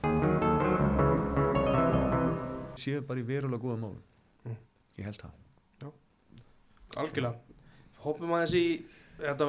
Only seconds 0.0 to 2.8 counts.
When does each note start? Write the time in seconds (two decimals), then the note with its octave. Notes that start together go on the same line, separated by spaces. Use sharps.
0.04 D#2 G#4
0.22 D#3 F#3
0.41 D#2 A4
0.60 D#3 F#3 C5
0.80 C#2
0.99 C#3 E3
1.18 C#2
1.37 C#3 E3
1.55 C2 C#5
1.67 D#5
1.74 C3 E3 E5
1.93 C2 D#5
2.12 C3 E3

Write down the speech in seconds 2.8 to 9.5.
við séum bara í verulega góða málum. Mm. ég held það. Algjörlega. Hópum aðeins í, þetta